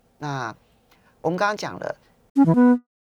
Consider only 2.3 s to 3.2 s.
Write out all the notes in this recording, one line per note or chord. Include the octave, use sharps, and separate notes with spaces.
C#4
E3
B3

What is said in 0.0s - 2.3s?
那我们刚刚讲了，